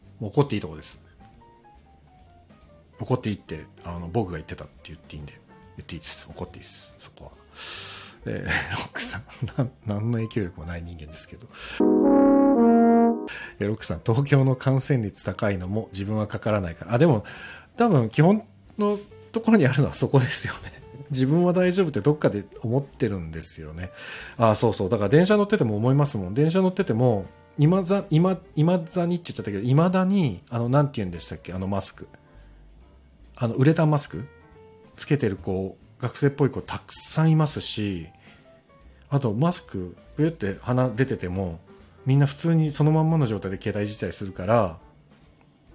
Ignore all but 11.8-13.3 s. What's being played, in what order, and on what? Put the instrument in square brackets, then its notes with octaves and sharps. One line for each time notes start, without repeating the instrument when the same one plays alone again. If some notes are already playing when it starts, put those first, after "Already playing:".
Already playing: [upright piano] G#3 B3 D#4 F#4
[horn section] C#4
A#3